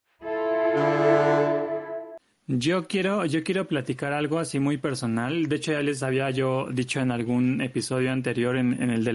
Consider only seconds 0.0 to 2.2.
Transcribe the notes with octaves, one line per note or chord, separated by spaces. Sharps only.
E4 F4 A4 E5
D3
E5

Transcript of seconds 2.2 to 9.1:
Yo quiero, yo quiero platicar algo así muy personal. De hecho, ya les había yo dicho en algún episodio anterior, en, en el de